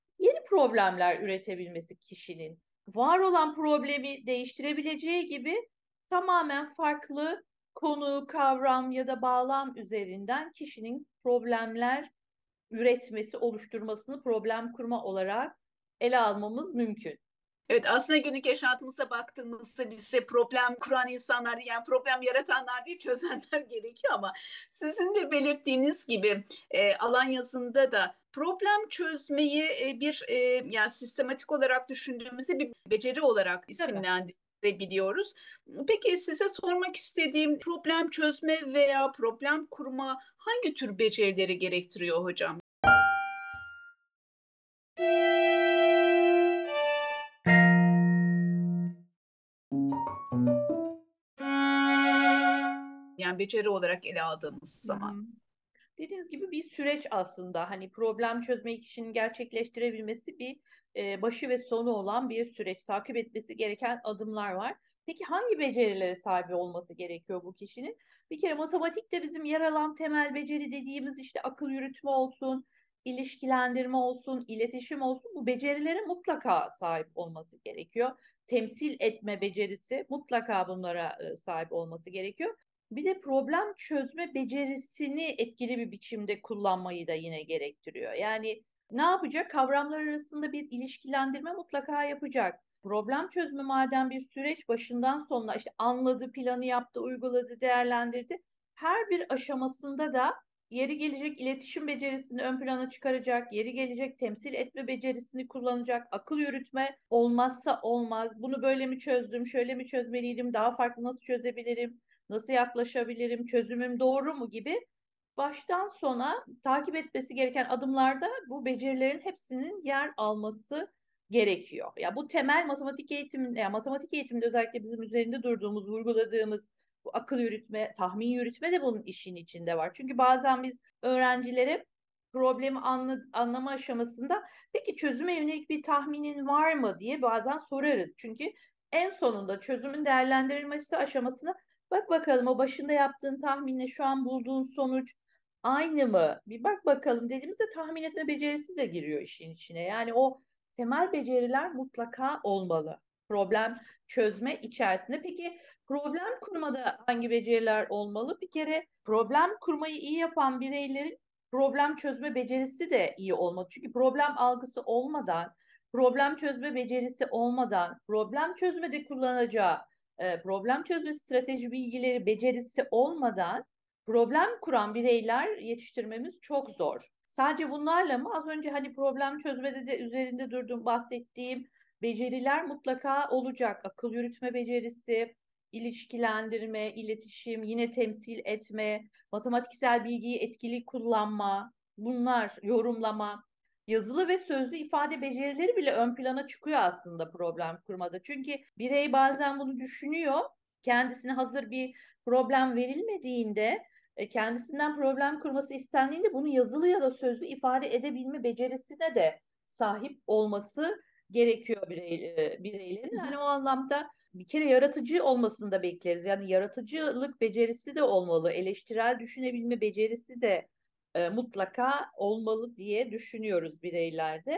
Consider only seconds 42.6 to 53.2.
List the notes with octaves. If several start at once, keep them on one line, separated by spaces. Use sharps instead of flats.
G5 F6
F4 E5 G5 E6
D5 A5
F3 A#4 D#5 F5
C#3
A#5
C#6
B2
D5
E4
C#4 F#5